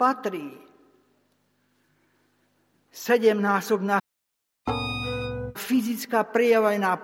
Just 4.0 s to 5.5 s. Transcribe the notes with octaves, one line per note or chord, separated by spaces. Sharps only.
C2 A2 A#3 B3 C#4 A4 D#6
B4